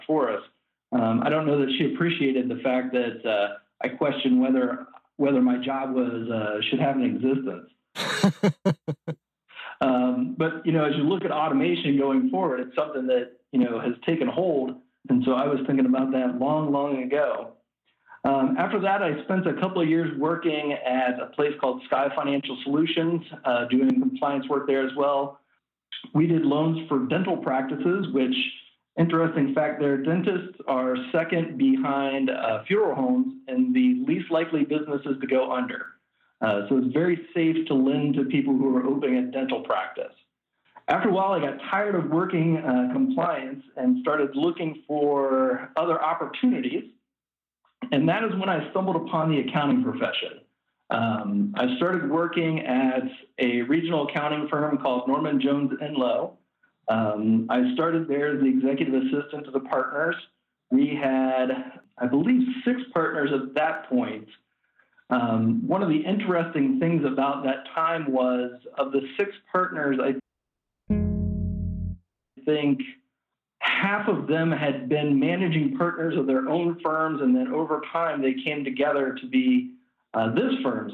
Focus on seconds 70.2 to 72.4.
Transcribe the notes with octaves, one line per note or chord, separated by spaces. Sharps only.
F#1 F2 G#3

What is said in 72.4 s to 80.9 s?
think half of them had been managing partners of their own firms, and then over time they came together to be uh, this firm.